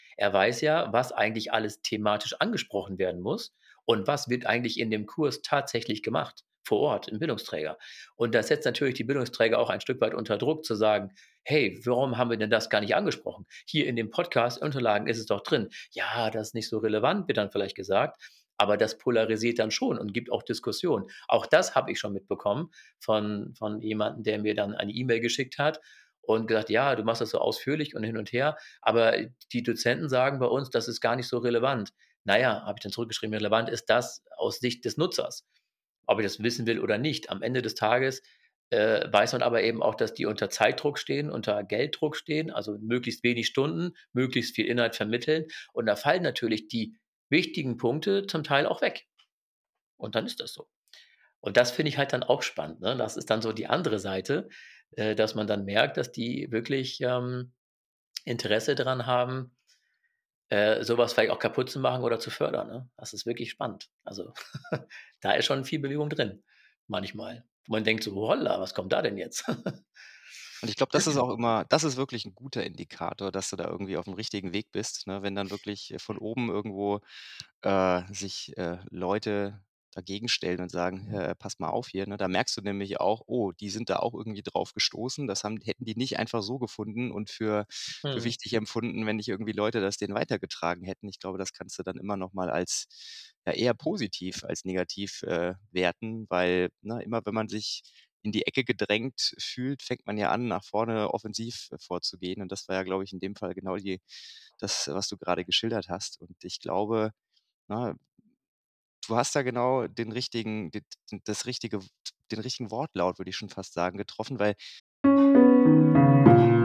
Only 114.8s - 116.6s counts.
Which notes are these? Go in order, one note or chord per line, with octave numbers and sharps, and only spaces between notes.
C#4
B3
D#3
C#3
A#2